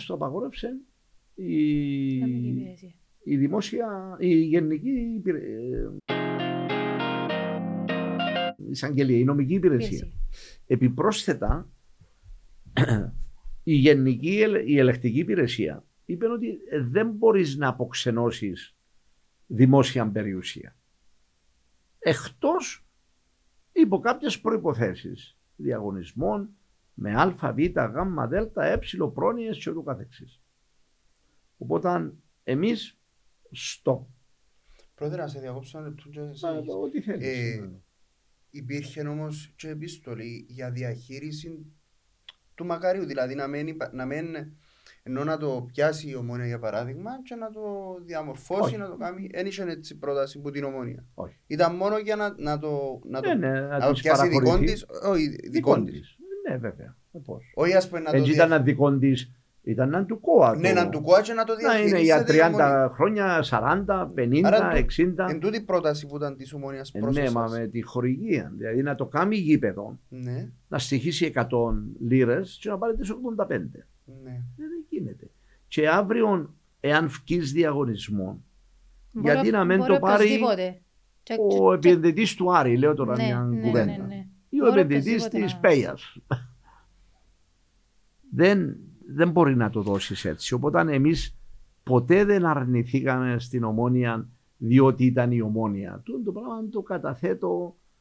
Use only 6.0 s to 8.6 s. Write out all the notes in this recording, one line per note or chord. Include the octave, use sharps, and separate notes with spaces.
C3 F3 D#4 G#4
F4
C3 F3 G#3 C4 D#4 G#4
F4 A#4
G#2 F3 C4 A#4 D#5
G#2 F3 C4 A#4 D#5
F5
D#5
C5 F5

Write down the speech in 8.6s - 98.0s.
εισαγγελία, η νομική υπηρεσία. Υπηρεσία. Επιπρόσθετα, η γενική ελ- η ελεκτική υπηρεσία είπε ότι ε, δεν μπορείς να αποξενώσεις δημόσια περιουσία. Εκτός υπό κάποιες προϋποθέσεις διαγωνισμών με α, β, γ, δ, ε, πρόνοιες και ούτω καθεξής. Οπότε εμείς στο Πρόεδρε, να σε διακόψω ένα λεπτό και συνεχίσεις. ό,τι θέλεις. Ε, Υπήρχε όμως και επίστολη για διαχείριση του μακαρίου, δηλαδή να μην, υπα- να μην ενώ να το πιάσει η ομόνια για παράδειγμα και να το διαμορφώσει, Όχι. να το κάνει. Δεν είχε έτσι πρόταση που την ομόνια. Όχι. Ήταν μόνο για να, να το, να το, Ναι, ναι, να να το τους πιάσει δικό παραχωρηθεί. της. Όχι, Δικό δικό της. της. Ναι, βέβαια. Ε, πώς. Όχι ας πούμε να το Έτσι δια... ήταν ένα δικό της, ήταν έναν του κόα. Ναι, το- να του κόατσε να το Να είναι διαχειρίζεται για η 30 ομόνια. χρόνια, 40, 50, Άρα, 60. Εν τούτη η πρόταση που ήταν της ομόνιας Ε, προς ναι, εσάς. μα με τη χορηγία. Δηλαδή να το κάνει γήπεδο, Ναι, να στοιχήσει 100 λίρες και να πάρει τις 85. ναι. Ε, Δεν γίνεται. Και αύριο, εάν βγει διαγωνισμό, Μπορεί- γιατί να μην μπορεί το πάρει οποιοσδήποτε. Και- ο και- επενδυτής του Άρη, λέω τώρα Ναι, μια ναι, κουβέντα. ναι, ναι. Ή ο Μπορεί επενδυτής οποιοσδήποτε της να- Πέιας. δεν, δεν μπορεί να το δώσεις έτσι. Οπότε εμείς ποτέ δεν αρνηθήκαμε στην ομόνια διότι ήταν η ομόνια. Τούτο το πράγμα το καταθέτω